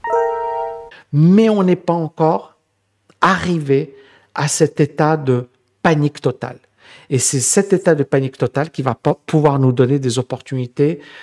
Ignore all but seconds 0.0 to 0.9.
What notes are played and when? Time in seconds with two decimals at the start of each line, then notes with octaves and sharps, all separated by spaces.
0.04 A#5
0.07 A4
0.10 E5
0.13 A#4
0.15 G5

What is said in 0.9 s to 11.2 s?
mais on n'est pas encore arrivé à cet état de panique totale. Et c'est cet état de panique totale qui va pouvoir nous donner des opportunités